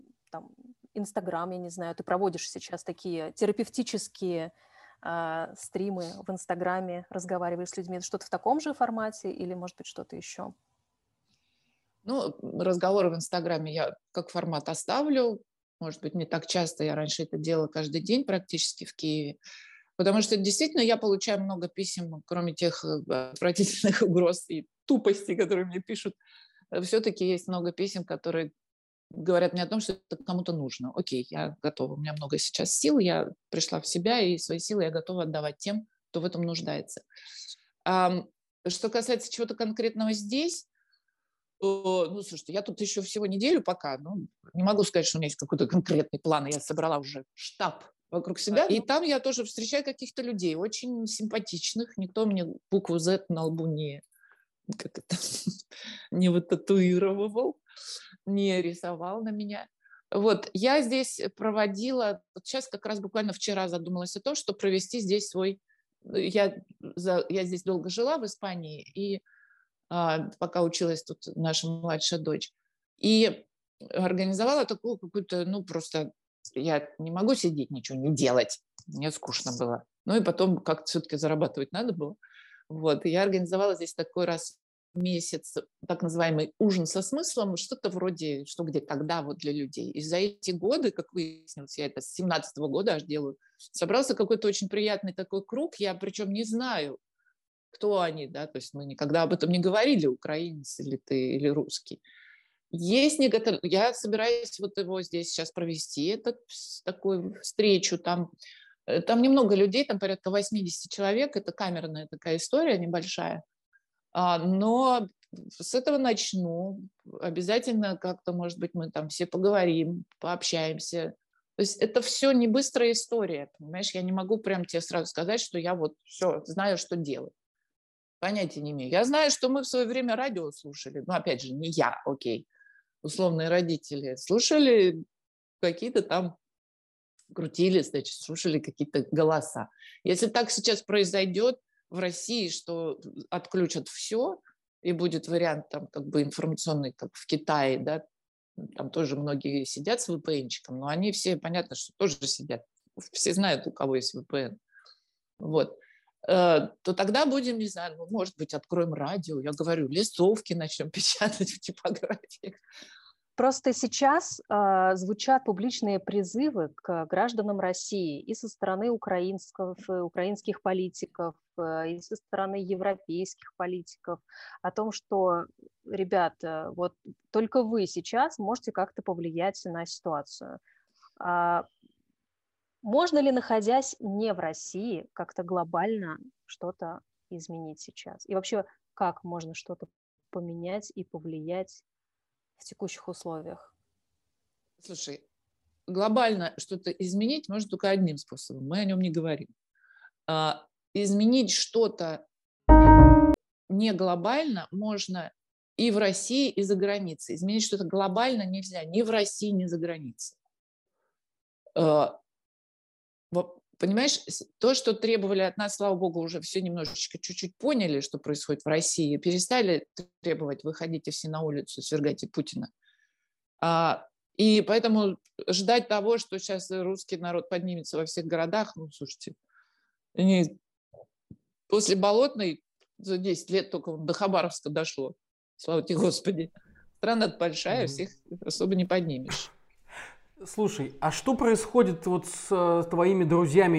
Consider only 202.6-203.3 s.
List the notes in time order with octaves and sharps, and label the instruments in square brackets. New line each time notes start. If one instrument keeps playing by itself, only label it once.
[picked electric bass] G#1 [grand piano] D#4
[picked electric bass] G#1 [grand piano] D#4
[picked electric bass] C2 [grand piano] D4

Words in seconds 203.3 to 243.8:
не глобально можно и в России, и за границей. Изменить что-то глобально нельзя ни в России, ни за границей. Понимаешь, то, что требовали от нас, слава богу, уже все немножечко чуть-чуть поняли, что происходит в России, перестали требовать, выходите все на улицу, свергайте Путина– а, и поэтому ждать того, что сейчас русский народ поднимется во всех городах, ну, слушайте, они после Болотной за 10 лет только до Хабаровска дошло. Слава тебе, Господи. Страна большая, всех особо не поднимешь. Слушай, а что происходит вот с, с твоими друзьями?